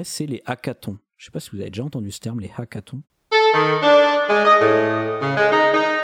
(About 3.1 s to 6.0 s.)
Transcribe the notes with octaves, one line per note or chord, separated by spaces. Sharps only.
A4
D#3
D4
G#3
D#5
A2
C#3
G#3
D#4
D#4